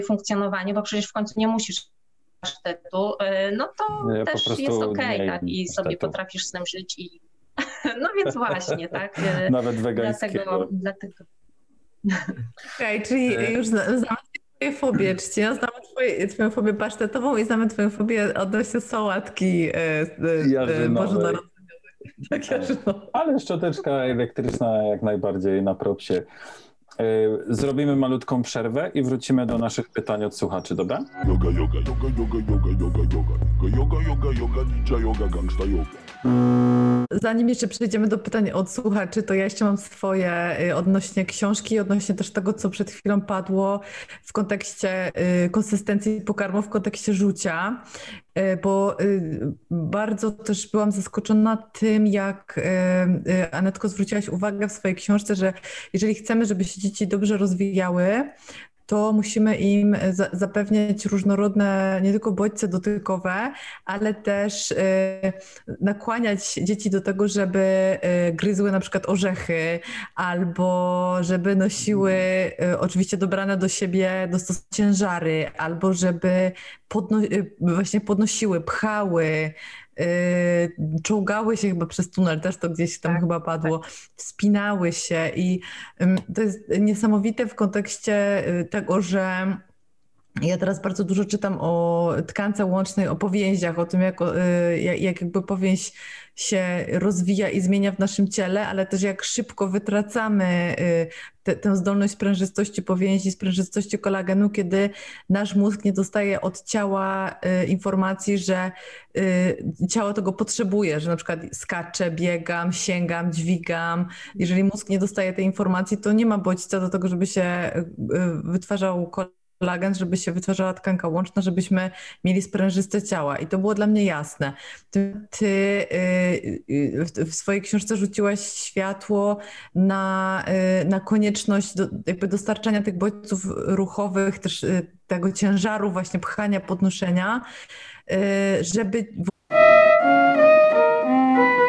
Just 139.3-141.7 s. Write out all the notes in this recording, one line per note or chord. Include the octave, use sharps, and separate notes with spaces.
D#5 E5
C#4 F5
D#5
A#4 D#5
C4
B4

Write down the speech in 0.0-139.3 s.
funkcjonowanie, bo przecież w końcu nie musisz pasztetu, e, no to ja też jest okej, okay, tak? I sobie potrafisz z tym żyć i no więc właśnie, tak? Nawet wegańskiego. Dlatego, dlatego... Okej, okay, czyli już znamy twoje fobie, czci. Ja znamy twoje, twoją fobię pasztetową i znamy twoją fobię odnośnie sałatki e, bożonarodzeniowej. Tak, Ale szczoteczka elektryczna jak najbardziej na propsie. Zrobimy malutką przerwę i wrócimy do naszych pytań od słuchaczy, dobra? Yoga, yoga, yoga, yoga, yoga, yoga, yoga, yoga, yoga, yoga, ninja yoga, gangsta yoga. Zanim jeszcze przejdziemy do pytań od słuchaczy, to ja jeszcze mam swoje y, odnośnie książki, odnośnie też tego, co przed chwilą padło w kontekście y, konsystencji pokarmów, w kontekście rzucia, y, bo bardzo też byłam zaskoczona tym, jak Anetko zwróciłaś uwagę w swojej książce, że jeżeli chcemy, żeby się dzieci dobrze rozwijały, to musimy im za zapewniać różnorodne nie tylko bodźce dotykowe, ale też y, nakłaniać dzieci do tego, żeby y, gryzły na przykład orzechy albo żeby nosiły y, oczywiście dobrane do siebie dostosowne ciężary, albo żeby podno właśnie podnosiły, pchały, czołgały się chyba przez tunel, też to gdzieś tam tak, chyba padło, tak. wspinały się i to jest niesamowite w kontekście y, tego, że ja teraz bardzo dużo czytam o tkance łącznej, o powięziach, o tym, jak, y, jak, jak jakby powięź się rozwija i zmienia w naszym ciele, ale też jak szybko wytracamy y, te, tę zdolność sprężystości powięzi, sprężystości kolagenu, kiedy nasz mózg nie dostaje od ciała y, informacji, że ciało tego potrzebuje, że na przykład skaczę, biegam, sięgam, dźwigam. Jeżeli mózg nie dostaje tej informacji, to nie ma bodźca do tego, żeby się wytwarzał kolagen kolagen, żeby się wytwarzała tkanka łączna, żebyśmy mieli sprężyste ciała. I to było dla mnie jasne. Ty, ty y, y, w swojej książce rzuciłaś światło na, y, na konieczność do, jakby dostarczania tych bodźców ruchowych, też tego ciężaru właśnie pchania, podnoszenia, y, żeby w